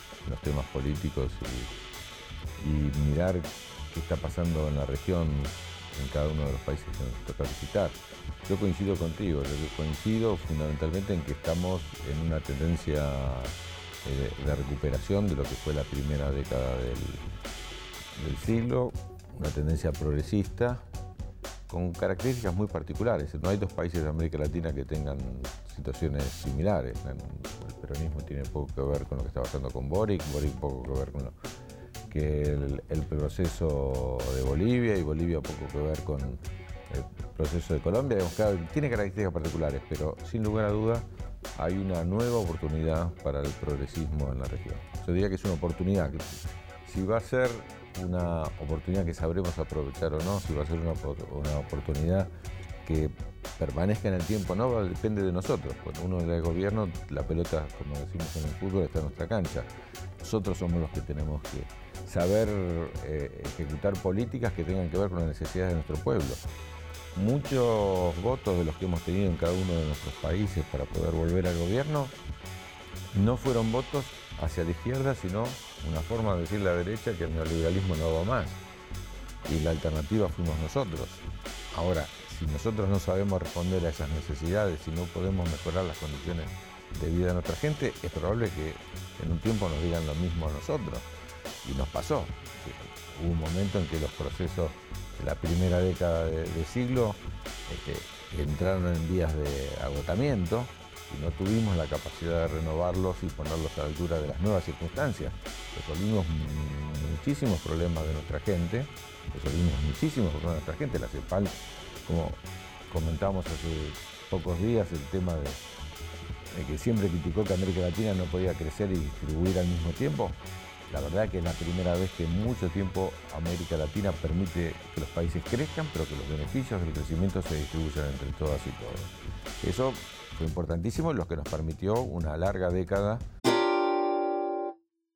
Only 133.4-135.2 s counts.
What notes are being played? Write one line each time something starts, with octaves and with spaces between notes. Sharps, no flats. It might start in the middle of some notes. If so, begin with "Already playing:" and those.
D4 F4 G4 A#4 C#5 D5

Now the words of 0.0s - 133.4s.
en los temas políticos y y mirar qué está pasando en la región, en cada uno de los países que nos toca visitar. Yo coincido contigo, coincido fundamentalmente en que estamos en una tendencia eh, de recuperación de lo que fue la primera década del, del siglo, una tendencia progresista con características muy particulares. No hay dos países de América Latina que tengan situaciones similares. El peronismo tiene poco que ver con lo que está pasando con Boric, Boric poco que ver con lo que el, proceso de Bolivia y Bolivia poco que ver con el proceso de Colombia. tiene características particulares, pero sin lugar a duda hay una nueva oportunidad para el progresismo en la región. Yo diría que es una oportunidad. Si va a ser una oportunidad que sabremos aprovechar o no, si va a ser una, una oportunidad que permanezca en el tiempo, no depende de nosotros. Cuando uno es el gobierno, la pelota, como decimos en el fútbol, está en nuestra cancha. Nosotros somos los que tenemos que saber eh, ejecutar políticas que tengan que ver con las necesidades de nuestro pueblo. Muchos votos de los que hemos tenido en cada uno de nuestros países para poder volver al gobierno no fueron votos hacia la izquierda, sino una forma de decirle a la derecha que el neoliberalismo no va más. Y la alternativa fuimos nosotros. Ahora, si nosotros no sabemos responder a esas necesidades, si no podemos mejorar las condiciones de vida de nuestra gente, es probable que en un tiempo nos digan lo mismo a nosotros y nos pasó. Hubo un momento en que los procesos de la primera década de, siglo este, entraron en vías de agotamiento y no tuvimos la capacidad de renovarlos y ponerlos a la altura de las nuevas circunstancias. Resolvimos muchísimos problemas de nuestra gente, resolvimos muchísimos problemas de nuestra gente. La CEPAL, como comentábamos hace pocos días, el tema de que siempre criticó que América Latina no podía crecer y distribuir al mismo tiempo, la verdad que es la primera vez que en mucho tiempo América Latina permite que los países crezcan, pero que los beneficios del crecimiento se distribuyan entre todas y todos. Eso fue importantísimo lo que nos permitió una larga década